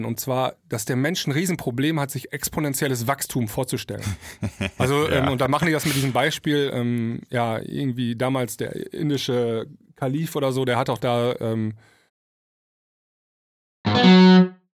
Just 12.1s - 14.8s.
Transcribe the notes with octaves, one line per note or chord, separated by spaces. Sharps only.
G#2
B3
F#3